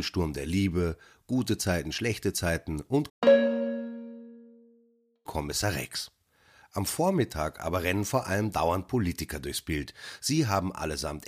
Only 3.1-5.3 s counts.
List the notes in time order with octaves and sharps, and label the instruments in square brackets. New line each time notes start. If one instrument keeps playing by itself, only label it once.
[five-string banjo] A#3 C#5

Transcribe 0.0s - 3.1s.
Sturm der Liebe, gute Zeiten, schlechte Zeiten und